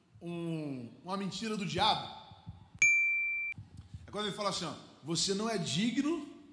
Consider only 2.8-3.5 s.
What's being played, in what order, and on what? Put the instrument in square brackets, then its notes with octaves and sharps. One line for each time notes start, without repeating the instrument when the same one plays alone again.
[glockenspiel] D7